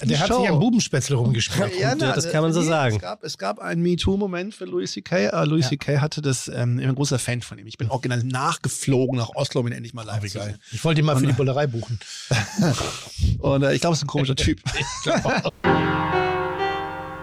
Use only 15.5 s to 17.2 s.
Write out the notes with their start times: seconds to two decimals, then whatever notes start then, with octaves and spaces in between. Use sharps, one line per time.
15.64 F2 C3 D#3 G4
16.12 F#4
16.59 G4